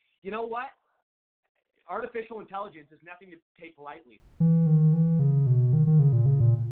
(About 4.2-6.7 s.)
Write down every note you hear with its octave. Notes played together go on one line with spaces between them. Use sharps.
E3
D#3
E3
C#3
B2
D#3
D#3
C#3
A#2
C#3
A#2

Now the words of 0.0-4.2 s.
you know what? Artificial intelligence is nothing to take lightly.